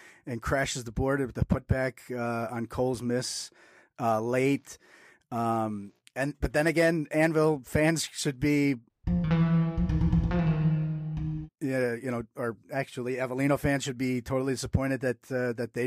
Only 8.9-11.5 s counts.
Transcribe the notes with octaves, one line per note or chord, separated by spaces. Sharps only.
F3
D#3
E3
F3
D#3
E3
E3
E3
F3
E3
D#3
D#3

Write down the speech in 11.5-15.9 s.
uh, you know, or actually Avellino fans should be totally disappointed that uh, that they